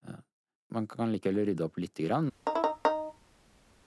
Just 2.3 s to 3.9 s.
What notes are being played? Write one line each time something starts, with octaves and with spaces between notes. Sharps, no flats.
D#4
E4
D#4
D#4